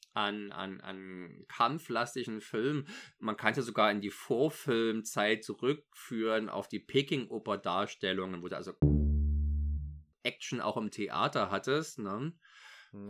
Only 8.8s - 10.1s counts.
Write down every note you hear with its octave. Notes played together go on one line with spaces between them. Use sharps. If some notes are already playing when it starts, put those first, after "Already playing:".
D2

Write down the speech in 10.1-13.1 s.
Action auch im Theater hattest. Ne? Mhm.